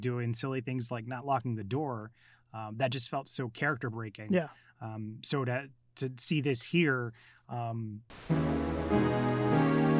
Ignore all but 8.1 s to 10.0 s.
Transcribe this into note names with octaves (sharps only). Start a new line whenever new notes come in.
D#2 C#3 E3
E2 B2 G#3 D#4 G#4
D#3 A#3 C#4 G4 C#5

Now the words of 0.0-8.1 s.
doing silly things like not locking the door. Um, that just felt so character breaking. yeah Um, so to to see this here, um,